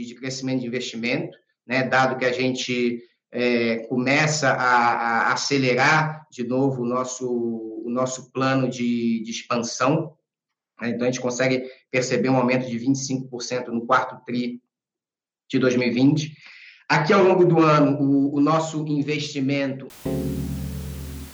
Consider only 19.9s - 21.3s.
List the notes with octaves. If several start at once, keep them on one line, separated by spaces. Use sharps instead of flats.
D2 C#3 F#3 A3 C4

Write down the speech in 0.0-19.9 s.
de crescimento de investimento, né, dado que a gente é, começa a, a, acelerar de novo o nosso, o nosso plano de, de expansão. Né, então, a gente consegue perceber um aumento de 25% no quarto TRI de 2020. Aqui, ao longo do ano, o, o, nosso investimento